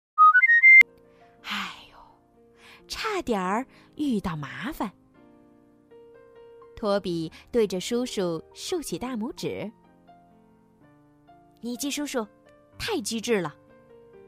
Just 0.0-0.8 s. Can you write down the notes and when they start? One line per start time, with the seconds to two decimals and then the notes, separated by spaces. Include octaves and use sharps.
0.19 D#6
0.34 F#6
0.42 C7
0.47 A#6
0.62 C7